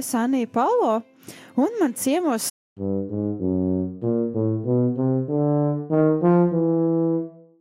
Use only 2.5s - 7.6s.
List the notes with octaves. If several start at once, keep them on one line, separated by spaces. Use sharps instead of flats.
G2
G#2
F#2
A#2
A2
B2
C3
D3
D#3
F3
E3